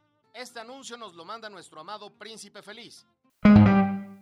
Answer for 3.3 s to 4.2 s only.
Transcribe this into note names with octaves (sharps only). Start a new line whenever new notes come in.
G#3
G#2
G3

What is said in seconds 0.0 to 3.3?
Este anuncio nos lo manda nuestro amado Príncipe Feliz.